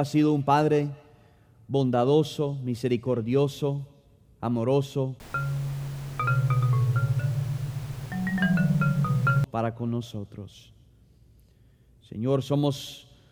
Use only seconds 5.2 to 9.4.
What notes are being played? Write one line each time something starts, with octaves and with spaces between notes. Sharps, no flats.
C#3
B2
C#3
B2
B2
A2
C#3
D3
F#3
G3
F#3
E3
D3
C#3
B2
C#3